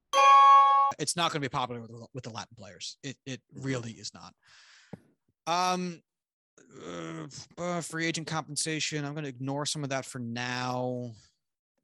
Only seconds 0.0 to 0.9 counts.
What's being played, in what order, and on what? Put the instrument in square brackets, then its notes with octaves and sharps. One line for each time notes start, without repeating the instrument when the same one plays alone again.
[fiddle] C#5 [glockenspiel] G#5 C#6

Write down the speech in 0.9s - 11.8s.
It's not going to be popular with, with the Latin players. It it really is not. Um, uh, uh, free agent compensation. I'm going to ignore some of that for now.